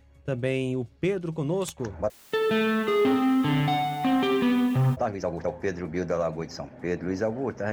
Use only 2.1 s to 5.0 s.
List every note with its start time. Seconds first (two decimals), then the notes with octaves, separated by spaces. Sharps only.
2.33 A4
2.51 A3
2.88 G#4
3.05 C4
3.44 D3
3.68 F#5
4.05 C4
4.23 G4
4.42 B3
4.75 C3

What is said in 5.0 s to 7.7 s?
tarde, Luiz Augusto. É o Pedro Bio da Lagoa de São Pedro. Luiz Augusto, a